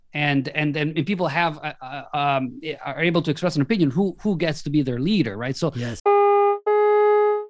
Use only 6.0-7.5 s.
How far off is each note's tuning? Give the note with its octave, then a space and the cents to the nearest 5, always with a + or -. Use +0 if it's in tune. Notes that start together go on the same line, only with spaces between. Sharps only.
G#4 -40
G#4 +15